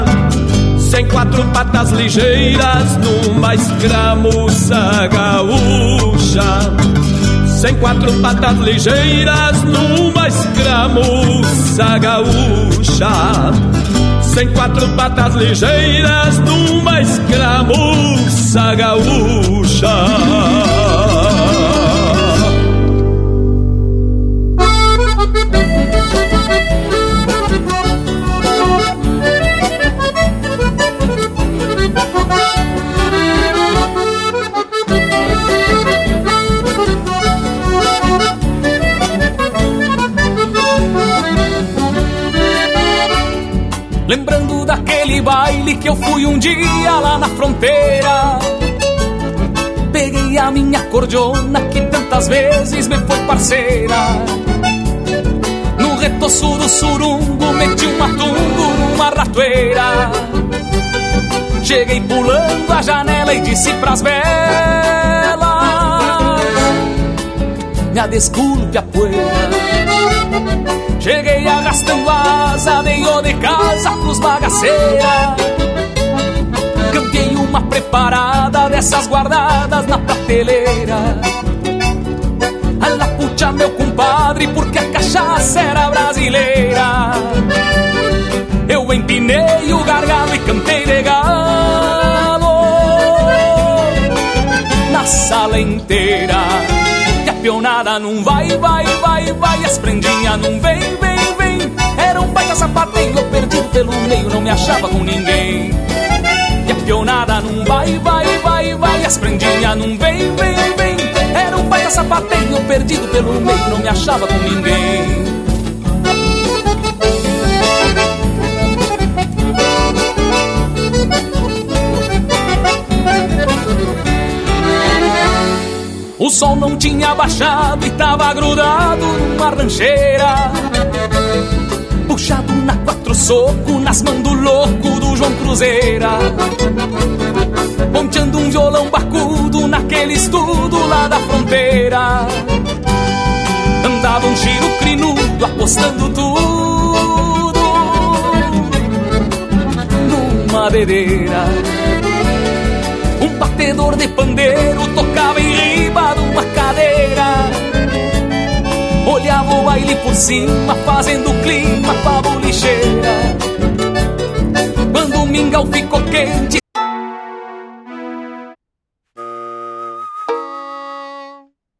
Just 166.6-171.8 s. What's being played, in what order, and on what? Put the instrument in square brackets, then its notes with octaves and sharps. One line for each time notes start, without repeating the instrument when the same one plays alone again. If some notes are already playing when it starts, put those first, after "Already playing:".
[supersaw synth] A#3 F#4 [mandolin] B4 A5 E6
[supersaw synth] B3 E4
[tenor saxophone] A#2 [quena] D#6
[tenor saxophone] C#4 [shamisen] E4 A#4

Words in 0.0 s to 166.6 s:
Sem quatro patas ligeiras numa escramuça gaúcha. Sem quatro patas ligeiras numa escramuça gaúcha sem quatro patas ligeiras numa escramuça gaúcha. Lembrando daquele baile que eu fui um dia lá na fronteira. Peguei a minha cordiona que tantas vezes me foi parceira. No retoço do surungo meti um matungo numa ratoeira. Cheguei pulando a janela e disse pras velas: Me desculpe a poeira. Cheguei arrastando asa, dei de casa pros bagaceira. Cambiei uma preparada dessas guardadas na prateleira. A puxa, meu compadre, porque a cachaça era brasileira. Eu empinei o gargalo e cantei de galo na sala inteira pionada não vai, vai, vai, vai, as prendinhas não vem, vem, vem. Era um eu meio, não me achava com ninguém. E a pionada não vai, vai, vai, vai, as prendinhas não vem, vem, vem. Era um baita sapateio, perdido pelo meio, não me achava com ninguém. O sol não tinha baixado e tava grudado numa rancheira. Na quatro soco, nas mãos do louco do João Cruzeira. Ponteando um violão bacudo naquele estudo lá da fronteira. Andava um giro crinudo apostando tudo numa bebeira batedor de pandeiro tocava em riba de uma cadeira. Baile por cima, fazendo clima pra bolicheira. Quando o mingau ficou quente,